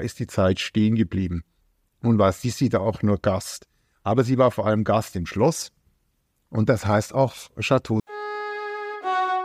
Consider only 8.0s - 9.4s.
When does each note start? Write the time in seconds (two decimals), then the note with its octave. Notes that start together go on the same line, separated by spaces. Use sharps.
8.10 G#4
9.03 F#4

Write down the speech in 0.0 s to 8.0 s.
da ist die Zeit stehen geblieben. Und war Sissi da auch nur Gast. Aber sie war vor allem Gast im Schloss. Und das heißt auch Chateau